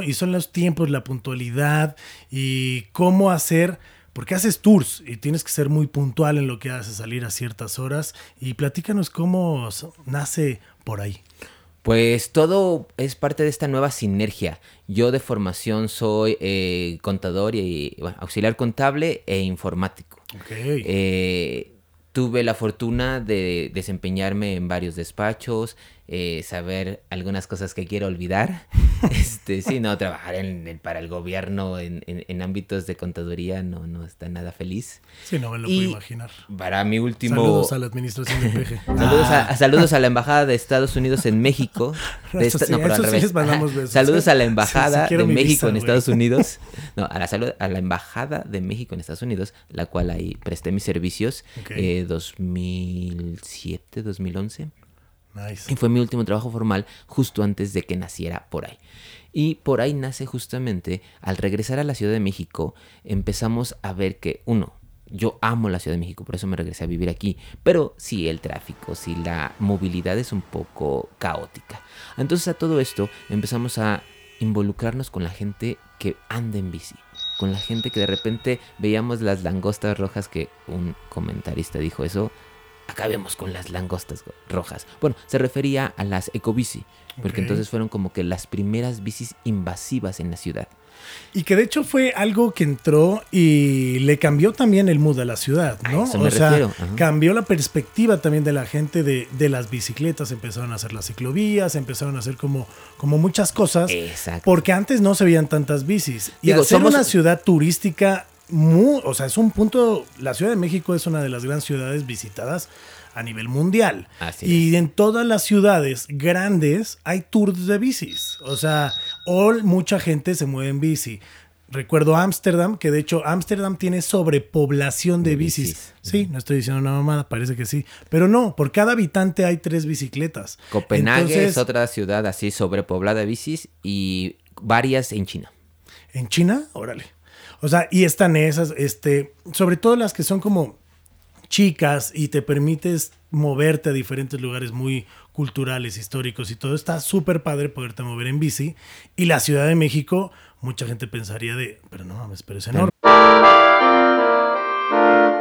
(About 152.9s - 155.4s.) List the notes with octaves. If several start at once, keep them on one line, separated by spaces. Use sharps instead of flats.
A3 E4 G4 A#4 D5
E4 G4 D5 F5
C4 F4 A#4 D5 G5
A#3 E4 A#4 D5
G4 C5 G5
A3 D4 F4 A#4